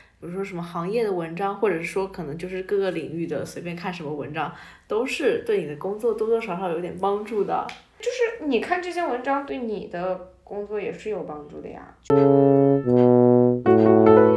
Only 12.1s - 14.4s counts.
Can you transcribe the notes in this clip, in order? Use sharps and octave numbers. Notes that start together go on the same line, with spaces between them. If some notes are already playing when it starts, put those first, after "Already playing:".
Already playing: C#3 A4
B2
A2 F#4
F#4
A4
B4